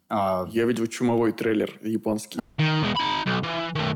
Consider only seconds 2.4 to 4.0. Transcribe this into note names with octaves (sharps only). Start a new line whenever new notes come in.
D#3
E2 G#3
D#4 B5
B1
E3
D#3 A3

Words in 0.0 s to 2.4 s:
А... Я видел чумовой трейлер японский.